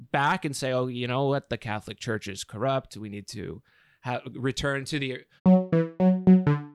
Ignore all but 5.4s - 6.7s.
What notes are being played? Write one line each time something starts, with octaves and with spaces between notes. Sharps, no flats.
F#3
E3
F#3
F#3
D3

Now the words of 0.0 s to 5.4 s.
back and say, "Oh, you know what? The Catholic Church is corrupt. We need to ha- return to the